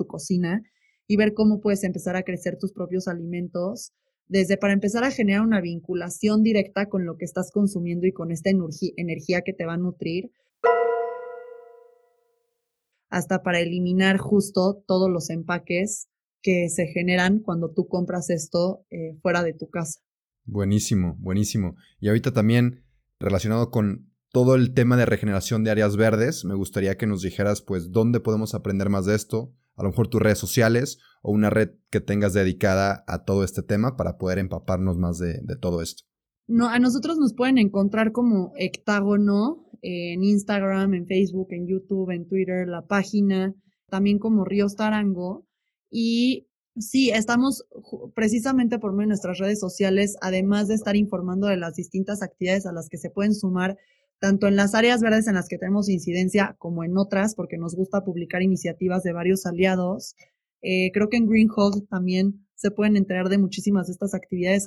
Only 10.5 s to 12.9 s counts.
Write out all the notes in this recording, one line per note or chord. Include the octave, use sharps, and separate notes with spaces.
A#4 B4 F5 B5